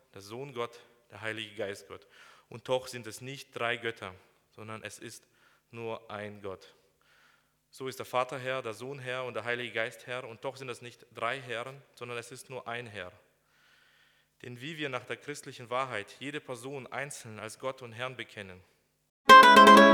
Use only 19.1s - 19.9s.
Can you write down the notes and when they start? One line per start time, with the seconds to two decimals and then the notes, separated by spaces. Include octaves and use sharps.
19.29 G#3 C#4 E4 C5
19.43 B4
19.56 C5
19.67 C5
19.77 C#5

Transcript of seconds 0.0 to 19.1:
der Sohn Gott, der Heilige Geist Gott. Und doch sind es nicht drei Götter, sondern es ist nur ein Gott. So ist der Vater Herr, der Sohn Herr und der Heilige Geist Herr. Und doch sind es nicht drei Herren, sondern es ist nur ein Herr. Denn wie wir nach der christlichen Wahrheit jede Person einzeln als Gott und Herrn bekennen,